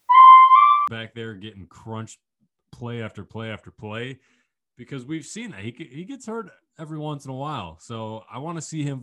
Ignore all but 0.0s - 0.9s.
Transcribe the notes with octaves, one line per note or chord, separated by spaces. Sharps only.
B5
C6
C6
D6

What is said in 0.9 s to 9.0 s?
back there getting crunched play after play after play because we've seen that he he gets hurt every once in a while. So I want to see him